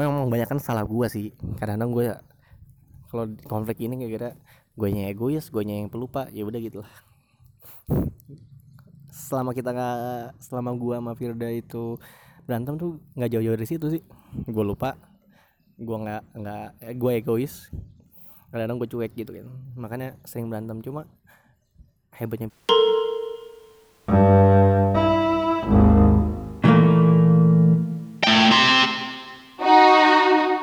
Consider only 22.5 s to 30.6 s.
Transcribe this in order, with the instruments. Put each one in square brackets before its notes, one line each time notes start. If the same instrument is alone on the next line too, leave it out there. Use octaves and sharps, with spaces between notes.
[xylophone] A4 A#4 A#5 C6 G7
[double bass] G2
E4
G#1 D#2
[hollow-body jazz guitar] A#2 E3 G3 A3 A#3
[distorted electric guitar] A3 G5
G4 C6
[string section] D#4 F#4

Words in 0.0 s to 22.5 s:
emang banyak kan salah gua sih. Kadang-kadang gue kalau konflik ini kira-kira gue yang egois gue yang pelupa ya udah gitulah selama kita nggak selama gua sama Firda itu berantem tuh nggak jauh-jauh dari situ sih. Gue lupa gue nggak nggak eh, gue egois. Kadang-kadang gue cuek gitu kan. Makanya sering berantem cuma hebatnya